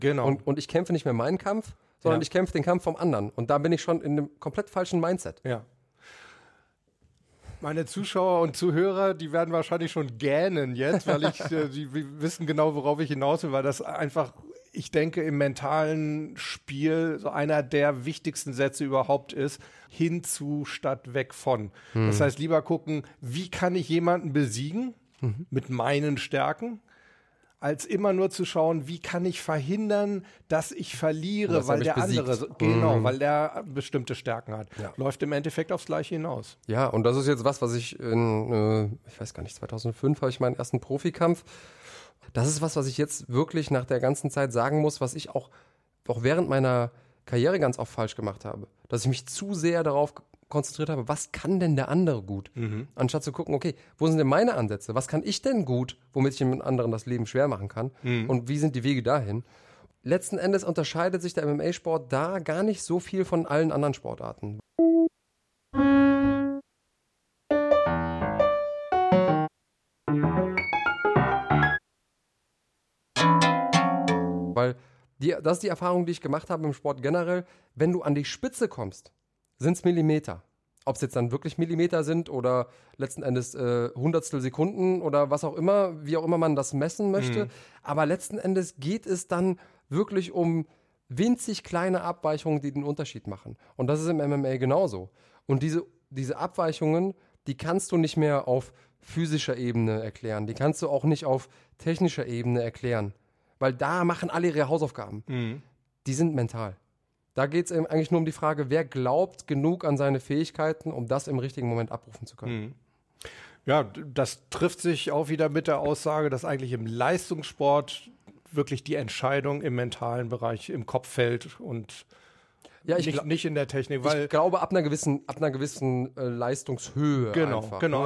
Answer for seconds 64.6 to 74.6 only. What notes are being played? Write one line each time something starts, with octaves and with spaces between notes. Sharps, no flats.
E4
C#4
D4
D5
E2
G#1
D5
F#4
F#3
D#3
D3
E2
F#3
C#7
G#5
F6
G#4
C2
G5
D2
G#6
E3 C#4 D4 E4 D#5 G#5
C4 F4 B4 C5 D#5 G5
F3 F#3 C4 C#4 F#4
F2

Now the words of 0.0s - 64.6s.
Genau. Und, und ich kämpfe nicht mehr meinen Kampf, sondern Ja. ich kämpfe den Kampf vom anderen. Und da bin ich schon in einem komplett falschen Mindset. Ja. Meine Zuschauer und Zuhörer, die werden wahrscheinlich schon gähnen jetzt, weil ich, äh, die wissen genau, worauf ich hinaus will, weil das einfach, ich denke, im mentalen Spiel so einer der wichtigsten Sätze überhaupt ist, hinzu statt weg von. Das heißt, lieber gucken, wie kann ich jemanden besiegen mit meinen Stärken, als immer nur zu schauen, wie kann ich verhindern, dass ich verliere, Das weil der besiegt. andere, genau, weil der bestimmte Stärken hat. Ja. Läuft im Endeffekt aufs Gleiche hinaus. Ja, und das ist jetzt was, was ich in, äh, ich weiß gar nicht, 2005 habe ich meinen ersten Profikampf. Das ist was, was ich jetzt wirklich nach der ganzen Zeit sagen muss, was ich auch, auch während meiner Karriere ganz oft falsch gemacht habe. Dass ich mich zu sehr darauf konzentriert habe, was kann denn der andere gut? Mhm. Anstatt zu gucken, okay, wo sind denn meine Ansätze? Was kann ich denn gut, womit ich dem anderen das Leben schwer machen kann? Mhm. Und wie sind die Wege dahin? Letzten Endes unterscheidet sich der MMA-Sport da gar nicht so viel von allen anderen Sportarten,